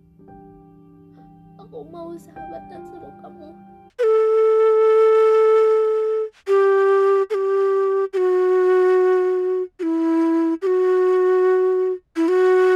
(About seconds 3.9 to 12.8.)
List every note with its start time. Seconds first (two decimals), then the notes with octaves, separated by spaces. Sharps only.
3.99 B4
4.03 A4
6.48 G4
7.30 A4
7.34 G4
8.13 G4
8.17 F#4
9.79 F#4
9.83 E4
10.62 G4
10.67 F#4
12.16 E4
12.28 F#4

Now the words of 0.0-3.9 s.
Aku mau sahabatan sama kamu.